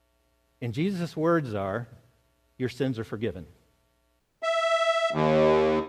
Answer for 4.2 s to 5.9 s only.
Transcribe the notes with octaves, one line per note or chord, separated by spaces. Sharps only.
E5
D#2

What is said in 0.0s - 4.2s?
And Jesus' words are, Your sins are forgiven.